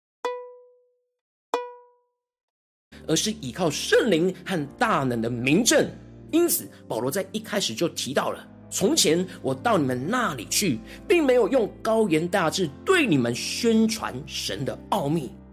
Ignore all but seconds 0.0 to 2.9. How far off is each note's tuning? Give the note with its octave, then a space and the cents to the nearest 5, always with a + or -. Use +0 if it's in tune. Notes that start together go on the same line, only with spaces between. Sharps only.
B4 +0
B4 -20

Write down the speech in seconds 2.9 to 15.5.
而是依靠圣灵和大能的明证。因此，保罗在一开始就提到了。从前我到你们那里去，并没有用高言大智对你们宣传神的奥秘。